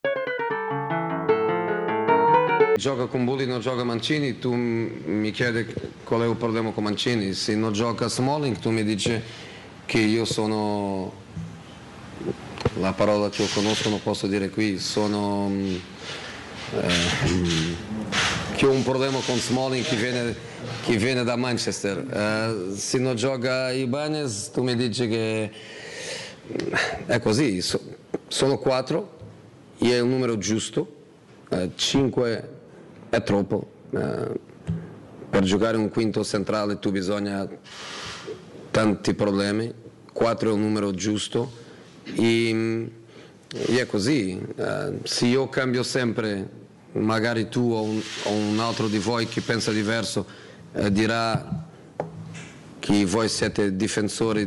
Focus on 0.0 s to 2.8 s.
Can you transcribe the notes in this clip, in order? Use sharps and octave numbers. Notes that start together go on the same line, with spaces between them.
C#5
C5
B4
A#4
G3 A4
C#3
E3
F#2
A2 A4
F3
G#3
A2
F#2 A#4
D#3
B4
F#3 A#4
A4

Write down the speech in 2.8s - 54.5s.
gioca con Bulli non gioca Mancini, tu mi chiedi qual è il problema con Mancini, se non gioca Smalling tu mi dici che io sono, la parola che io conosco non posso dire qui, sono mm, eh, un problema con Smalling che viene, che viene da Manchester. Eh, se non gioca Ibanez tu mi dici che è così, so, sono quattro, è il numero giusto, eh, cinque è troppo. Eh, per giocare un quinto centrale tu bisogna tanti problemi, quattro è il numero giusto e, e è così. Se io cambio sempre magari tu o un, o un, altro di voi che pensa diverso eh, dirà che voi siete difensori